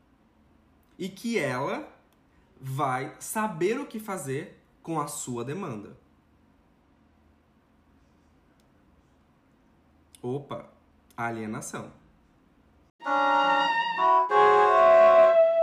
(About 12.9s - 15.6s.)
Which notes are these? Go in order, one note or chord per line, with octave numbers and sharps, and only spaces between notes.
C#4 D4 A#5
E4 F#4
F#4 G#4 C5 C#5
E5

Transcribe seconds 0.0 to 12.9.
E que ela vai saber o que fazer com a sua demanda. Opa, alienação.